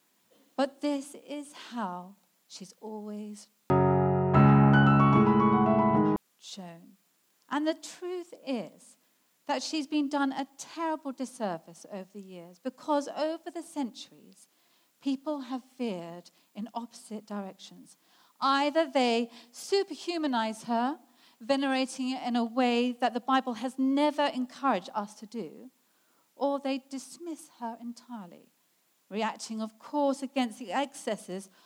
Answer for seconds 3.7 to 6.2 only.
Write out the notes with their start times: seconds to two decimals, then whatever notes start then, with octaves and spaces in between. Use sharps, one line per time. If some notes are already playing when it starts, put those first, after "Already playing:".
Already playing: F#2 C#3 F#3 D#6
4.34 C#2 C#3 G#3 E6
4.73 F#6
4.86 E6
4.99 C#6
5.13 A2 C#6
5.15 G#3
5.27 B5
5.40 C#6
5.53 F#5
5.66 E5
5.79 B5
5.93 D#3 G#3